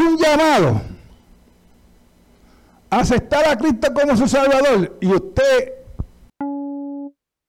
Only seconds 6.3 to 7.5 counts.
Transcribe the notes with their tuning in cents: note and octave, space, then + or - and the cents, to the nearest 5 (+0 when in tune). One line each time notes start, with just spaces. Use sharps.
C#4 +30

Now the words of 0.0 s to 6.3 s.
un llamado a aceptar a Cristo como su Salvador y usted